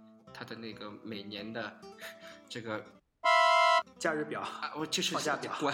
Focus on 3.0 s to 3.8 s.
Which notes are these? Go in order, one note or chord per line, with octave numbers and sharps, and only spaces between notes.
E5 F5 B5 C6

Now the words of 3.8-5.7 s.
假日表啊，我就是放假表，